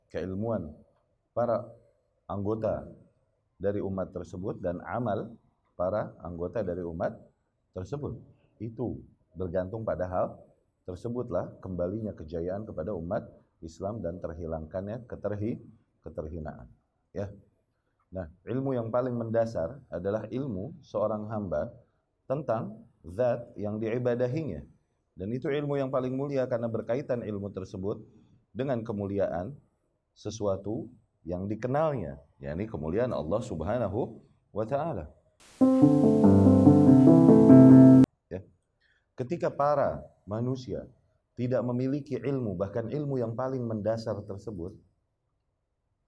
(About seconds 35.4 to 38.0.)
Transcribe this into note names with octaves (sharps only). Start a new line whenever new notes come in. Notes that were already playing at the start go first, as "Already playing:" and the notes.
C4
D3
A3
G2
C4
D3
C3
E3
A3
C3
C3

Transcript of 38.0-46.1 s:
Ya. Ketika para manusia tidak memiliki ilmu, bahkan ilmu yang paling mendasar tersebut,